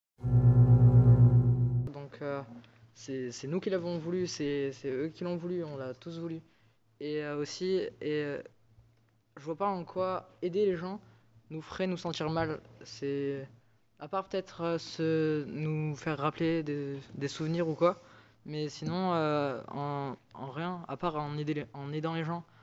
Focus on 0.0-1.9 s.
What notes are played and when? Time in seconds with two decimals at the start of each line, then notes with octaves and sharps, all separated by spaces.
0.21 A#1 B2